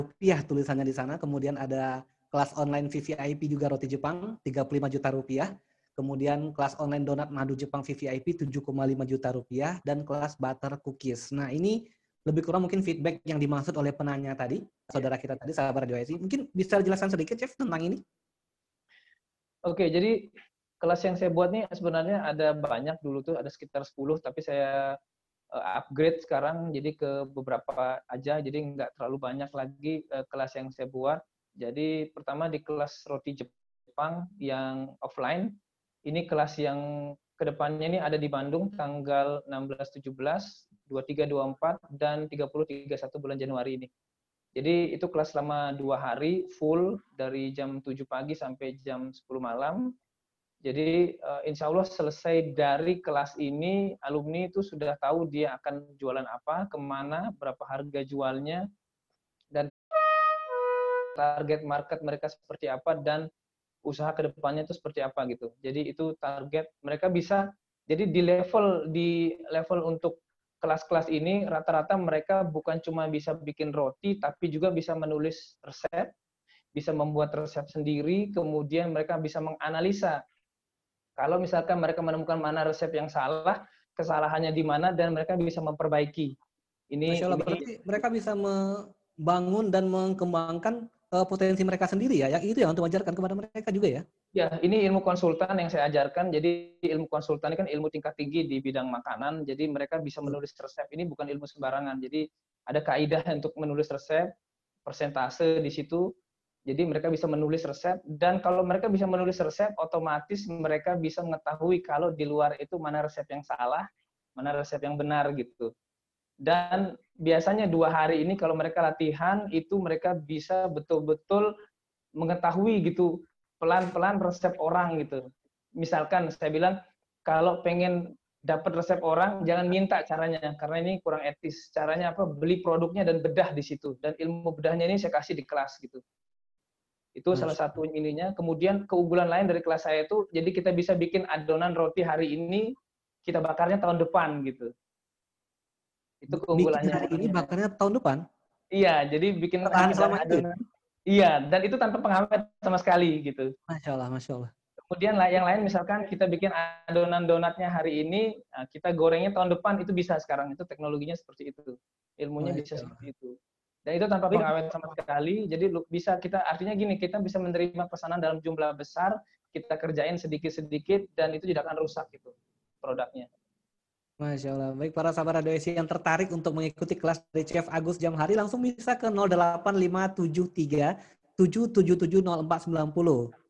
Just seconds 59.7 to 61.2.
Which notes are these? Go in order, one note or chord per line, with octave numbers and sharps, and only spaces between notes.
D#5
B4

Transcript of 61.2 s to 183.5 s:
target market mereka seperti apa, dan usaha ke depannya itu seperti apa gitu. Jadi itu target mereka bisa. Jadi di level di level untuk kelas-kelas ini rata-rata mereka bukan cuma bisa bikin roti, tapi juga bisa menulis resep, bisa membuat resep sendiri, kemudian mereka bisa menganalisa. Kalau misalkan mereka menemukan mana resep yang salah, kesalahannya di mana, dan mereka bisa memperbaiki. Ini, Allah, ini berarti mereka bisa membangun dan mengembangkan uh, potensi mereka sendiri ya, yang itu ya untuk ajarkan kepada mereka juga ya. Ya, ini ilmu konsultan yang saya ajarkan. Jadi ilmu konsultan ini kan ilmu tingkat tinggi di bidang makanan. Jadi mereka bisa menulis resep. Ini bukan ilmu sembarangan. Jadi ada kaidah untuk menulis resep, persentase di situ. Jadi mereka bisa menulis resep dan kalau mereka bisa menulis resep, otomatis mereka bisa mengetahui kalau di luar itu mana resep yang salah, mana resep yang benar gitu. Dan biasanya dua hari ini kalau mereka latihan itu mereka bisa betul-betul mengetahui gitu pelan-pelan resep orang gitu. Misalkan saya bilang kalau pengen dapat resep orang jangan minta caranya karena ini kurang etis. Caranya apa? Beli produknya dan bedah di situ dan ilmu bedahnya ini saya kasih di kelas gitu. Itu Mas. salah satu ininya. Kemudian keunggulan lain dari kelas saya itu jadi kita bisa bikin adonan roti hari ini kita bakarnya tahun depan gitu. Itu keunggulannya. Bikin hari ini bakarnya tahun depan? Iya, jadi bikin Tahan selama itu. Iya, dan itu tanpa pengawet sama sekali gitu. Masya Allah, Masya Allah. Kemudian yang lain misalkan kita bikin adonan donatnya hari ini, nah, kita gorengnya tahun depan itu bisa sekarang. Itu teknologinya seperti itu. Ilmunya Masya bisa seperti itu. Dan itu tanpa pengawet sama sekali. Jadi bisa kita artinya gini, kita bisa menerima pesanan dalam jumlah besar, kita kerjain sedikit-sedikit dan itu tidak akan rusak gitu produknya. Masya Allah. Baik para sahabat Radio Esi yang tertarik untuk mengikuti kelas dari Chef Agus Jamhari langsung bisa ke 08573 7770490.